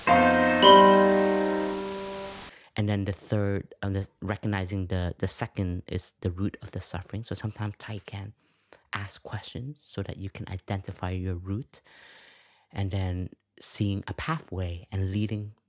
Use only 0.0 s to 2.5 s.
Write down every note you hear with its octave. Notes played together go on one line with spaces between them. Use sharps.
F2 B3 D#4 C5 F5
G3 B5 C6